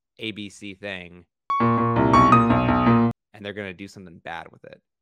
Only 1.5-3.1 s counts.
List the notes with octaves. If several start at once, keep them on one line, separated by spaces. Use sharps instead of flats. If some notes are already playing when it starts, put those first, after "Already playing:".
Already playing: C#6
A#2
A#2
C2
B1 C#6
A#2 D#6
B1
B1
A#2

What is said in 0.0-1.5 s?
ABC thing,